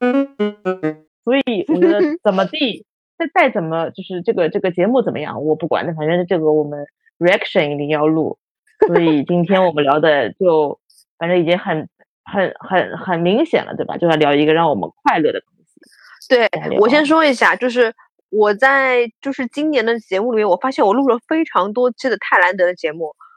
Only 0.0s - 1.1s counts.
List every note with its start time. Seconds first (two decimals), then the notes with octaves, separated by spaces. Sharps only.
0.01 B3
0.13 C#4
0.40 G#3
0.65 F#3
0.83 D#3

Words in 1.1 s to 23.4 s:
所以我觉得 怎么地，再再怎么就是这个这个节目怎么样，我不管的，反正这个我们 reaction 一定要录，所以今天我们聊的就反正已经很很很很明显了，对吧？就要聊一个让我们快乐的东西。对我先说一下，就是我在就是今年的节目里面，我发现我录了非常多期的泰兰德的节目，